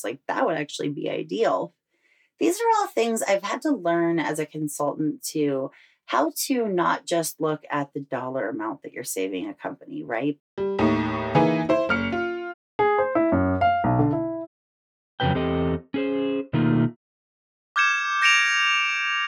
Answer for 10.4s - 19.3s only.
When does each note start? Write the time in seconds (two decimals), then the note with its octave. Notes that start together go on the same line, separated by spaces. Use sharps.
10.58 G3
10.79 D#2 A2 D#4
11.35 E3 A#3 D#4 G#4 B4
11.69 E4 C5
11.89 F#1 F6 C#7
12.12 F4
12.79 G#4
12.98 C5
13.15 E4
13.32 F#2
13.61 F5
13.84 B1
13.99 D3
14.13 E4
15.20 F2 C#3 E3 F#3 B4 G5
15.35 E2 C4 G4 A4 D#5
15.94 C#4 G#4 C5
16.53 B2 D#3 A3 A#3 D#4 F4
17.76 D6 F6 G6 G#6 C#7 E7
18.22 G6 A#6 C#7 D7 E7 F7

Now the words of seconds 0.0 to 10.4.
Like that would actually be ideal. These are all things I've had to learn as a consultant to how to not just look at the dollar amount that you're saving a company, right?